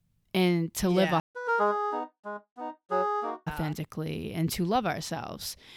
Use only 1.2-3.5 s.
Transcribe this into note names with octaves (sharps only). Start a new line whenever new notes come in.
B4
A#4
G#3 G#4
B3 D#4
G#3
B3 D#4
F#3 G#4
A#3 D#4 F#4